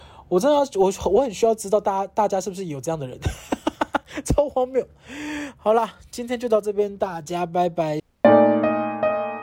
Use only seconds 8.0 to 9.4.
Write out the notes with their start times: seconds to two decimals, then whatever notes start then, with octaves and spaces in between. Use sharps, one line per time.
8.25 A#2 A3 D#4 D5
8.63 D#5
9.03 D#5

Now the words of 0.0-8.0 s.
我真的我我很需要知道大家大家是不是有这样的人。”超荒谬！好啦，今天就到这边，大家拜拜。